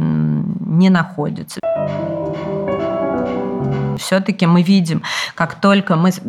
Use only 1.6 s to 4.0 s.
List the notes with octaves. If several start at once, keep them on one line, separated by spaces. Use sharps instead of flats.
E5
G1 D#5
E3
D#2
G3
B1 C#5
E4
G3 E4
C#4
B1 B3
G3
C#2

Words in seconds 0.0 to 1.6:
не находится.